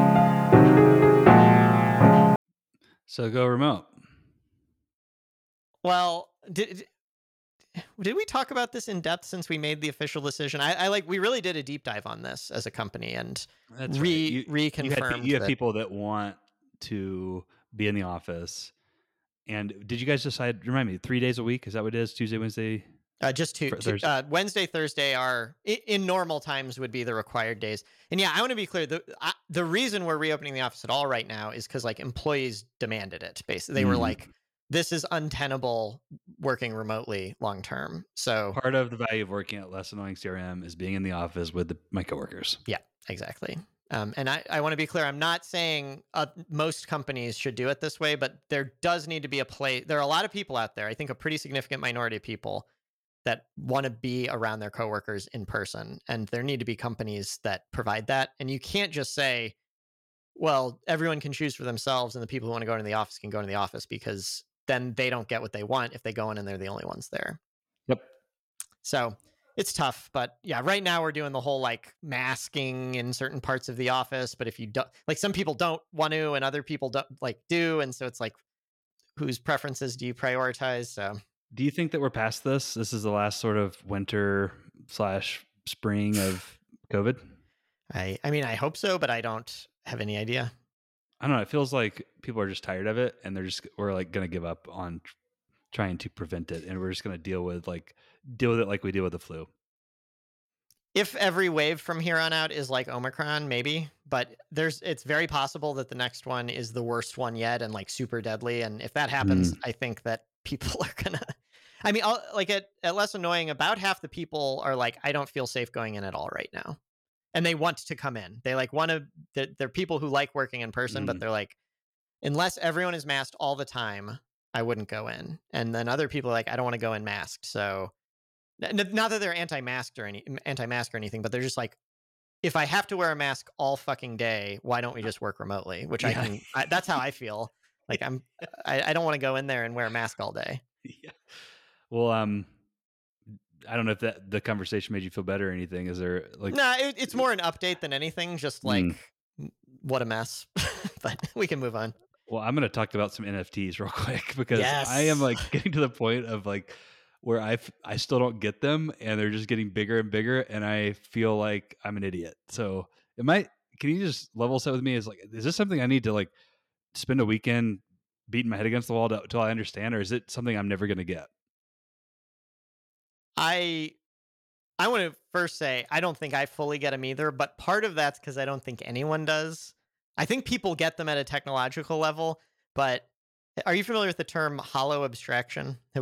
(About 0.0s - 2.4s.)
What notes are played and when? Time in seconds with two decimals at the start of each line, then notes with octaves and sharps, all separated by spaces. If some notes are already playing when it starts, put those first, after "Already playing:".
Already playing: C#3 F3 G#3
0.16 F5
0.52 C3 D#3 F#3 F#4
0.77 G#4
1.02 G#4
1.26 A#2 F3 G#3 F#4
2.00 C#3 F3 G#3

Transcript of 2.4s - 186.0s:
so go remote. Well, did did we talk about this in depth since we made the official decision? I, I like we really did a deep dive on this as a company and That's re right. You, you had, you have that- people that want to be in the office. And did you guys decide? Remind me, three days a week? Is that what it is? Tuesday, Wednesday, Uh, just two, two- uh, Wednesday, Thursday are in normal times would be the required days. And yeah, I want to be clear. The I, the reason we're reopening the office at all right now is because like employees demanded it. Basically, they were Mhm. like, "This is untenable working remotely long term." So part of the value of working at less annoying CRM is being in the office with the, my coworkers. Yeah, exactly. Um, and I, I want to be clear. I'm not saying uh, most companies should do it this way, but there does need to be a place. There are a lot of people out there. I think a pretty significant minority of people that want to be around their coworkers in person, and there need to be companies that provide that. And you can't just say, "Well, everyone can choose for themselves, and the people who want to go into the office can go into the office," because then they don't get what they want if they go in and they're the only ones there. Yep. So it's tough, but yeah, right now we're doing the whole like masking in certain parts of the office. But if you don't, like, some people don't want to, and other people don't like do, and so it's like, whose preferences do you prioritize? So Do you think that we're past this? This is the last sort of winter slash spring of COVID. I, I mean, I hope so, but I don't have any idea. I don't know. It feels like people are just tired of it, and they're just we're like going to give up on trying to prevent it, and we're just going to deal with like deal with it like we deal with the flu. If every wave from here on out is like Omicron, maybe, but there's it's very possible that the next one is the worst one yet and like super deadly. And if that happens, hmm. I think that people are gonna. I mean, I'll, like at, at less annoying, about half the people are like, I don't feel safe going in at all right now, and they want to come in. They like want to. They're, they're people who like working in person, but Mm. they're like, unless everyone is masked all the time, I wouldn't go in. And then other people are like, I don't want to go in masked, so not that they're anti-masked or any anti-mask or anything, but they're just like, if I have to wear a mask all fucking day, why don't we just work remotely? Which yeah. I can. I, that's how I feel. Like I'm. I, I don't want to go in there and wear a mask all day. Yeah. Well, um, I don't know if that the conversation made you feel better or anything. Is there like? No, nah, it, it's more an update than anything. Just hmm. like, mm. what a mess. but we can move on. Well, I'm going to talk about some NFTs real quick because yes. I am like getting to the point of like where I I still don't get them and they're just getting bigger and bigger and I feel like I'm an idiot. So, it might can you just level set with me is like is this something I need to like spend a weekend beating my head against the wall until I understand or is it something I'm never going to get? I I want to first say I don't think I fully get them either, but part of that's cuz I don't think anyone does. I think people get them at a technological level, but are you familiar with the term hollow abstraction? Have